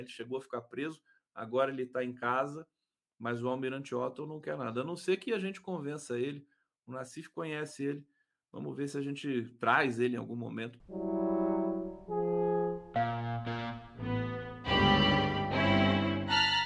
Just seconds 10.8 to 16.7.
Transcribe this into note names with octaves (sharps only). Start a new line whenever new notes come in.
F#3 G3 E4
F3 G#4
A#2 F5
A#2 A#3
A1 B3
G1 C#2 G#2 G3 G4 B5
G1 G2 C4 C#4 E4
A5 A#5 F6 F#6 A6 B6